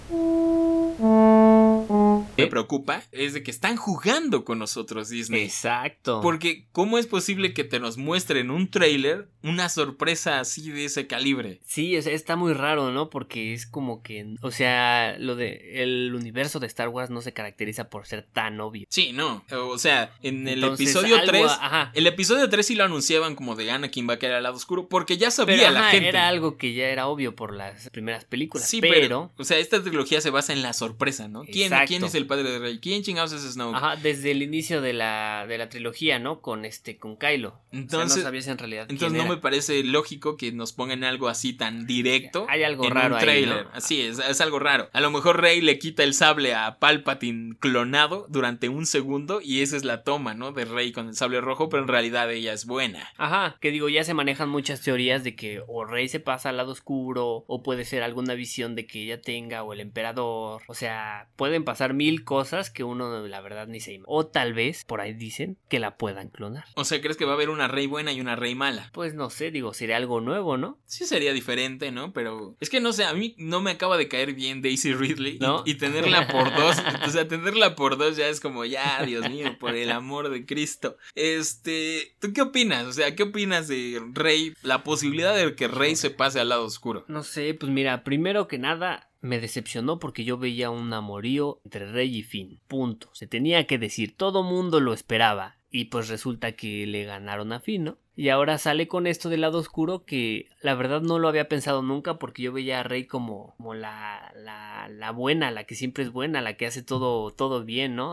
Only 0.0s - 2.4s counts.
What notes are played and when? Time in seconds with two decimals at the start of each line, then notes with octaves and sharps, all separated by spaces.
0.11 E4
1.01 A3
1.90 G#3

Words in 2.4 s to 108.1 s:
me preocupa es de que están jugando con nosotros Disney. Exacto. Porque, ¿cómo es posible que te nos muestren un trailer una sorpresa así de ese calibre? Sí, o sea, está muy raro, ¿no? Porque es como que, o sea, lo de el universo de Star Wars no se caracteriza por ser tan obvio. Sí, no. O sea, en el Entonces, episodio algo- 3. ajá. El episodio 3 sí lo anunciaban como de Anakin va a caer al lado oscuro. Porque ya sabía Pero la ajá, gente. era algo que ya era obvio por las primeras películas. Sí, pero, pero, O sea, esta trilogía se basa en la sorpresa, ¿no? ¿Quién. ¿quién es el padre de Rey? ¿Quién chingados es Snoke? ajá, desde el inicio de la, de la trilogía, ¿no? Con este, con Kylo. O sea, Entonces- no sabías en realidad. Entonces no me parece lógico que nos pongan algo así tan directo. Hay algo en raro un ahí, trailer. ¿no? Así es, es algo raro. A lo mejor Rey le quita el sable a Palpatine clonado durante un segundo y esa es la toma, ¿no? De Rey con el sable rojo, pero en realidad ella es buena. Ajá, que digo, ya se manejan muchas teorías de que o Rey se pasa al lado oscuro, o puede ser alguna visión de que ella tenga, o el emperador. O sea, pueden pasar mil cosas que uno la verdad ni se imagina. O tal vez, por ahí dicen, que la puedan clonar. O sea, ¿crees que va a haber una Rey buena y una Rey mala? Pues no sé, digo, sería algo nuevo, ¿no? Sí sería diferente, ¿no? Pero es que no sé, a mí no me acaba de caer bien Daisy Ridley y- ¿No? y, tenerla por dos, o sea, tenerla por dos ya es como ya, Dios mío, por el amor de Cristo. Este, ¿tú qué opinas? O sea, ¿qué opinas de Rey, la posibilidad de que Rey se pase al lado oscuro? No sé, pues mira, primero que nada me decepcionó porque yo veía un amorío entre Rey y Finn. Punto. Se tenía que decir, todo mundo lo esperaba. Y pues resulta que le ganaron a Finn, ¿no? Y ahora sale con esto del lado oscuro que la verdad no lo había pensado nunca porque yo veía a Rey como, como la, la, la buena, la que siempre es buena, la que hace todo, todo bien, ¿no?